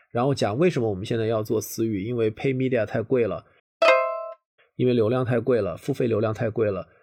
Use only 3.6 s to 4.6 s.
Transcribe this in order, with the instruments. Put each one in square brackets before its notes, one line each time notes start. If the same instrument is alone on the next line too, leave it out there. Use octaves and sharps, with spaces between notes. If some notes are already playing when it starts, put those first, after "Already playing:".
[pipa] E5
D#5
C5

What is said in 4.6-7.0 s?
因为流量太贵了，付费流量太贵了。